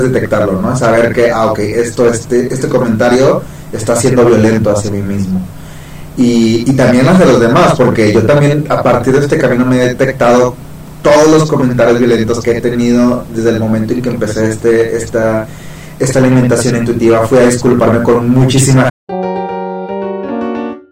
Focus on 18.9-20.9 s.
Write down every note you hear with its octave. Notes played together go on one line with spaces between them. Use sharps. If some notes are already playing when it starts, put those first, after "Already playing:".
F#3 G4
A#4
G4
F#3 A#4
G3 A#4
F#4
C#4
A#3 D4
F#4
D4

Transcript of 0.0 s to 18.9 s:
detectarlo, ¿no? Saber que, ah, ok, esto, este, este comentario está siendo violento hacia mí mismo. Y, y también hacia los demás, porque yo también a partir de este camino me he detectado todos los comentarios violentos que he tenido desde el momento en que empecé este, esta, esta alimentación intuitiva. Fui a disculparme con muchísima